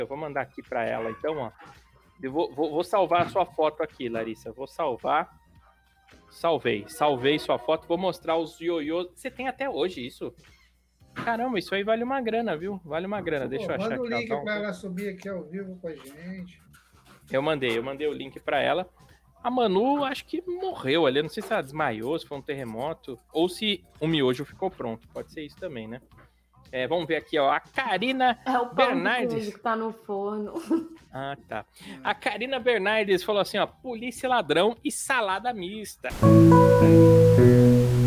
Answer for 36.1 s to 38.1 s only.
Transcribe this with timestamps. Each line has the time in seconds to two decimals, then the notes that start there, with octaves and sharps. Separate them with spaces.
36.22 A2 E3 C#5
36.51 B4
36.81 A2 E3
37.38 B2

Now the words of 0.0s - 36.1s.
Eu vou mandar aqui pra ela. Então, ó. Eu vou, vou, vou salvar a sua foto aqui, Larissa. Vou salvar. Salvei. Salvei sua foto. Vou mostrar os ioiôs. Você tem até hoje isso? Caramba, isso aí vale uma grana, viu? Vale uma grana. Deixa eu Pô, achar Manda o aqui. ó, link tá um- pra ela subir aqui ao vivo com a gente. Eu mandei, eu mandei o link pra ela. A Manu, acho que morreu ali. Eu não sei se ela desmaiou, se foi um terremoto, ou se o miojo ficou pronto. Pode ser isso também, né? É, vamos ver aqui, ó. A Karina É o Bernardes. que tá no forno. Ah, tá. A Karina Bernardes falou assim, ó, polícia ladrão e salada mista.